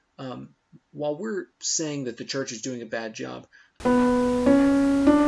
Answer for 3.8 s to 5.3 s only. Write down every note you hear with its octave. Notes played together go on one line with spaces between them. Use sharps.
B3
C#4
D4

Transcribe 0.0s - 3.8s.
Um, while we're saying that the church is doing a bad job,